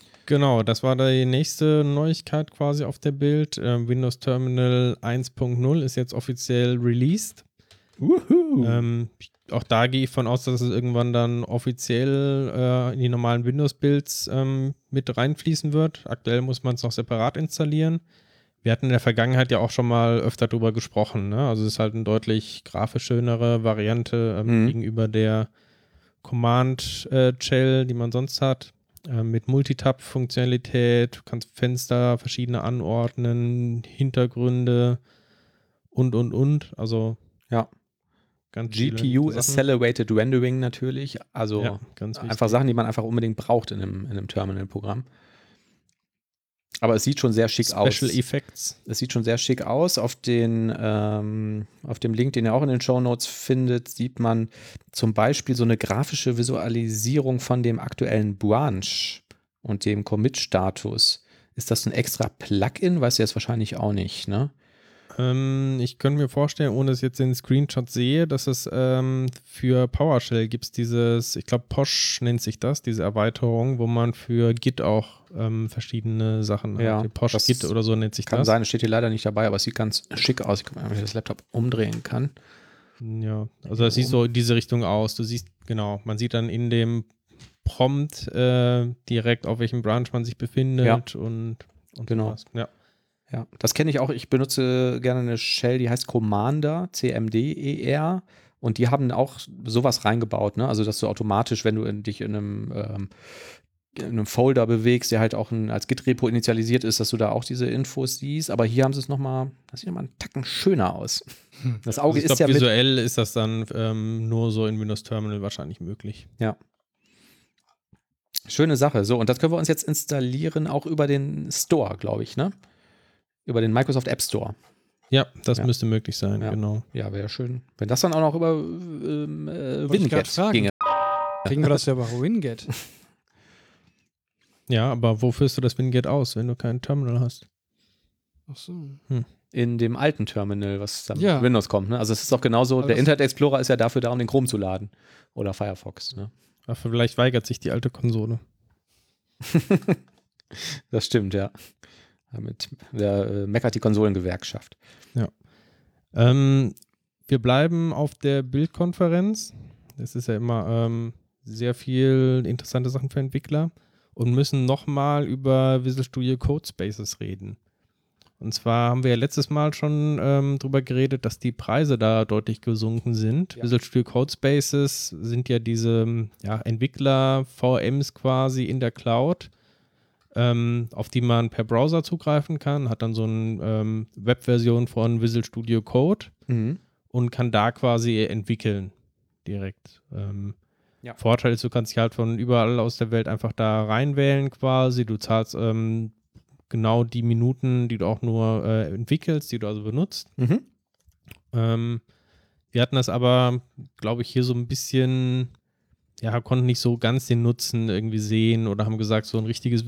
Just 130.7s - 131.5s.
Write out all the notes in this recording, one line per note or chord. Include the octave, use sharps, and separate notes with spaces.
D5 G5 A#5 B5 D#6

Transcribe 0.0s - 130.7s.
genau, das war die nächste Neuigkeit quasi auf der Bild. Ähm, Windows Terminal 1.0 ist jetzt offiziell released. Ähm, auch da gehe ich von aus, dass es irgendwann dann offiziell äh, in die normalen Windows-Builds ähm, mit reinfließen wird. Aktuell muss man es noch separat installieren. Wir hatten in der Vergangenheit ja auch schon mal öfter drüber gesprochen. Ne? Also es ist halt eine deutlich grafisch schönere Variante ähm, Mhm. gegenüber der Command-Shell, die man sonst hat. Ähm, mit Multitab-Funktionalität, du kannst Fenster verschiedene anordnen, Hintergründe und, und, und. Also Ja. GPU. Accelerated Rendering natürlich, also Ja, einfach Sachen, die man einfach unbedingt braucht in einem, in einem Terminal-Programm. Aber es sieht schon sehr schick aus. Special Effects. Es sieht schon sehr schick aus. Auf, den, ähm, auf dem Link, den ihr auch in den Show Notes findet, sieht man zum Beispiel so eine grafische Visualisierung von dem aktuellen Branch und dem Commit-Status. Ist das ein extra Plugin? Weißt du jetzt wahrscheinlich auch nicht, ne? Ähm, ich könnte mir vorstellen, ohne dass ich jetzt den Screenshot sehe, dass es ähm, für PowerShell gibt es dieses, ich glaube Posh nennt sich das, diese Erweiterung, wo man für Git auch ähm, verschiedene Sachen Ja, hat. Posh Git oder so nennt sich Kann das. sein, es steht hier leider nicht dabei, aber es sieht ganz schick aus. Ich gucke mal, ob ich das Laptop umdrehen kann. Ja, also das sieht so in diese Richtung aus. Du siehst, genau, man sieht dann in dem Prompt äh, direkt, auf welchem Branch man sich befindet Ja. und, und Genau. sowas. Ja. Ja, das kenne ich auch. Ich benutze gerne eine Shell, die heißt Commander, C-M-D-E-R. Und die haben auch sowas reingebaut, ne? Also, dass du automatisch, wenn du in, dich in einem, ähm, in einem Folder bewegst, der halt auch ein, als Git-Repo initialisiert ist, dass du da auch diese Infos siehst. Aber hier haben sie es nochmal, das sieht nochmal einen Tacken schöner aus. Das Auge Also ist glaub, ja visuell ist das dann ähm, nur so in Windows Terminal wahrscheinlich möglich. Ja. Schöne Sache. So, und das können wir uns jetzt installieren, auch über den Store, glaube ich, ne? Über den Microsoft App Store. Ja, das Ja. müsste möglich sein, Ja. genau. Ja, wäre schön. Wenn das dann auch noch über ähm, äh, Winget fragen, ginge.